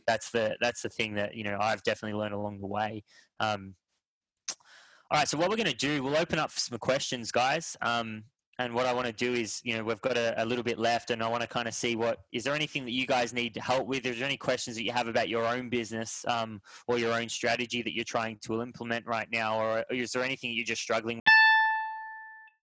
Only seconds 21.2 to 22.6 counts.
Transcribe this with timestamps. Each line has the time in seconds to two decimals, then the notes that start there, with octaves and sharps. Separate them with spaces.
21.27 A5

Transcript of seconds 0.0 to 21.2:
that's the that's the thing that you know I've definitely learned along the way. Um, all right so what we're going to do we'll open up for some questions guys. Um, and what I want to do is, you know, we've got a, a little bit left, and I want to kind of see what is there anything that you guys need help with? Is there any questions that you have about your own business um, or your own strategy that you're trying to implement right now, or, is there anything you're just struggling